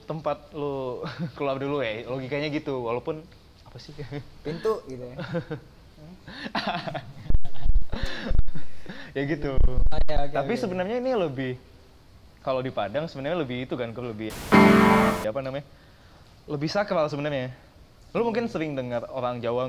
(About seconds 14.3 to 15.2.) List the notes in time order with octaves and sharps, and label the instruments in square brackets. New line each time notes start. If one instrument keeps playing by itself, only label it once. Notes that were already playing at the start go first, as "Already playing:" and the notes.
[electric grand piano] F2 A2 D3 G3 A3 C7